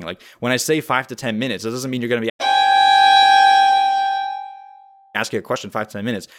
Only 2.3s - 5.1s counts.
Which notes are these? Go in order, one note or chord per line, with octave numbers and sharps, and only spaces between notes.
G5 G#5